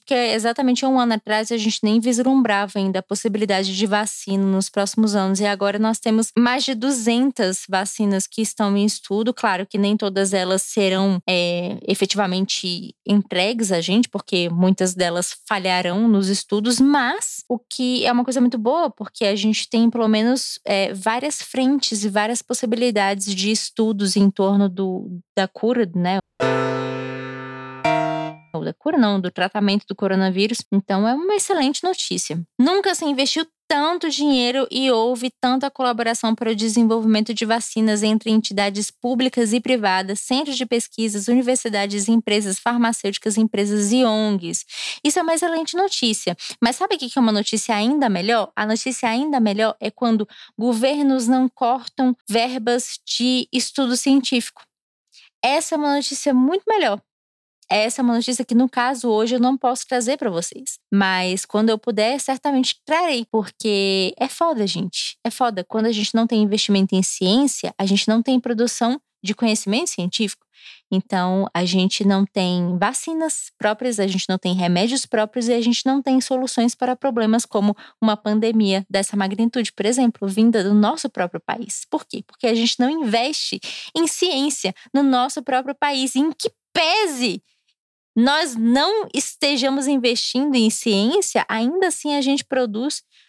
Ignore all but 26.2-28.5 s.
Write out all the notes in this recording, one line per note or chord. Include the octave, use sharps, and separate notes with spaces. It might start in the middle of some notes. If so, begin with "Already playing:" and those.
C3 A4 B4 E5
D#3 E5 F5 A#5 D7